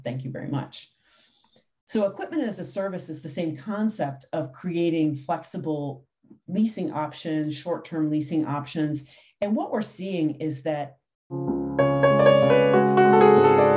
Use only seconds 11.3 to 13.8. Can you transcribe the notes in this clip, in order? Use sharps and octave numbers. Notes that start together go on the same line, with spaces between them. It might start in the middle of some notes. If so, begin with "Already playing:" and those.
Already playing: C#3 F3
C#2
C#3 C#5
C#5
G#3
D5
C#5
C#3
B4
G#3 F#4
F#4
G#3
A4
G#4
G#2
A4
D5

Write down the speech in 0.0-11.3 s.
Thank you very much. So, equipment as a service is the same concept of creating flexible leasing options, short term leasing options, and what we're seeing is that,